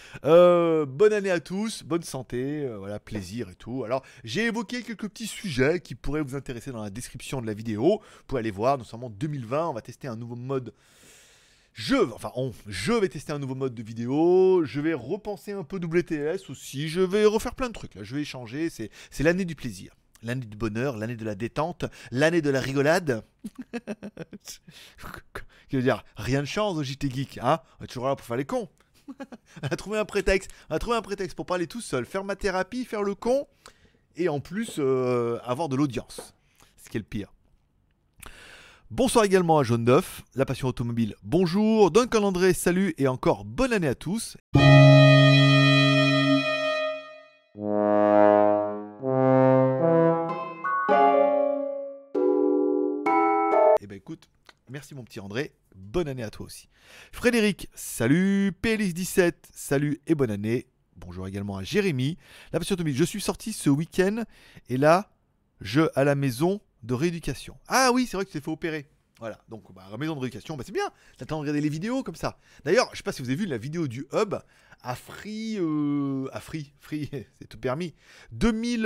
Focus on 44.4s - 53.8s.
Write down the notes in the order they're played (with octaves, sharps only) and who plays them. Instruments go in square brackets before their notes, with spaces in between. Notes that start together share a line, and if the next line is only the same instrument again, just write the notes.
[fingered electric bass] C#3 [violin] D#5 E5
[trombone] G#2
C3
E3
[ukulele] C5
[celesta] C#6 D#6 F#6
[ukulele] C#4 D5 F5 [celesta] G#4 G#5
[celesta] C#5
[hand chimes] D4 F#4 G#4 B4
E4 G#4 G5 B5 E6 C#7
G4 A4 D#5 E5 F#5 A5